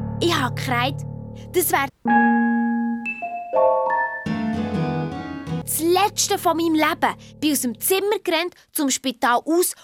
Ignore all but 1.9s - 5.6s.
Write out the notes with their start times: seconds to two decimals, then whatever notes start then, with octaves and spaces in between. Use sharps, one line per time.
2.05 A#3 G#5 G#6
3.06 E7
3.22 F5
3.53 C5 D#5 E5 A5 C#6
3.86 A#5 A6
4.26 A3 D4 F5
4.53 G#3 A3 B3 C4 D4
4.74 D#3 G#3 B3 D4 E4
5.12 C#4 D#4
5.47 E3 B3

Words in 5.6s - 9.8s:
das Letzte von meinem Leben. Bin aus dem Zimmer gerannt, zum Spital aus